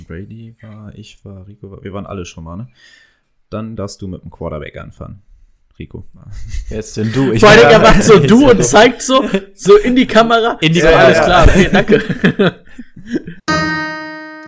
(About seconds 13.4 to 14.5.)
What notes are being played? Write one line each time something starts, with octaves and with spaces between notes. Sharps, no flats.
D#4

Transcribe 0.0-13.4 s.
Brady war, ich war, Rico war. Wir waren alle schon mal, ne? Dann darfst du mit dem Quarterback anfangen. Rico. Wer ist denn du? Ich Vor allem, er macht so du und zeigt so, so in die Kamera. In die so, Kamera. alles klar, okay, danke.